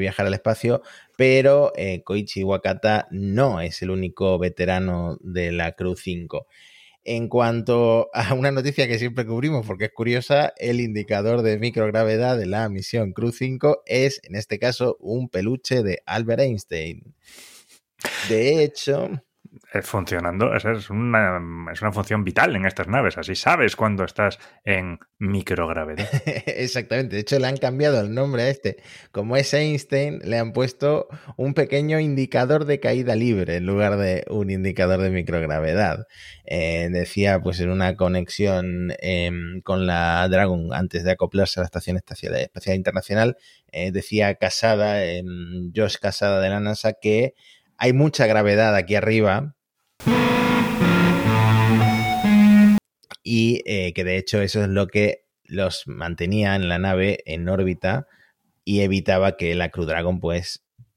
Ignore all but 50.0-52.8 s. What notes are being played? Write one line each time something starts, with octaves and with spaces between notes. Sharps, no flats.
A3 B3
F3 C#4
A2
F#5
G#3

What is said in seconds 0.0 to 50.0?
viajar al espacio, pero eh, Koichi Wakata no es el único veterano de la Crew 5. En cuanto a una noticia que siempre cubrimos porque es curiosa, el indicador de microgravedad de la misión Crew 5 es, en este caso, un peluche de Albert Einstein. De hecho, funcionando, es, una, es una función vital en estas naves, así sabes cuando estás en microgravedad. Exactamente, de hecho le han cambiado el nombre a este. Como es Einstein, le han puesto un pequeño indicador de caída libre en lugar de un indicador de microgravedad. Eh, decía, pues en una conexión eh, con la Dragon antes de acoplarse a la Estación Espacial, Internacional, eh, decía Casada, Josh Casada de la NASA, que hay mucha gravedad aquí arriba